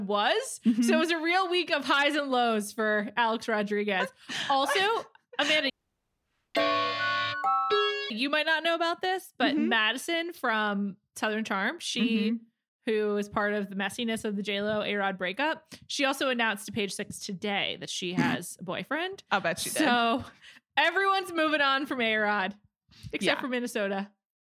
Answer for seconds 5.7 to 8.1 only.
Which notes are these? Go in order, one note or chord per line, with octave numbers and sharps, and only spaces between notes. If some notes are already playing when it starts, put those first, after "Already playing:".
D4 B4 C#5 D5 E5 F5 C#6
F#6
G5 E6
G#4 C#5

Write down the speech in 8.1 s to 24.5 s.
you might not know about this but mm-hmm. madison from southern charm she mm-hmm. Who is part of the messiness of the JLo A Rod breakup? She also announced to Page Six today that she has a boyfriend. I'll bet she did. So everyone's moving on from A Rod except yeah. for Minnesota.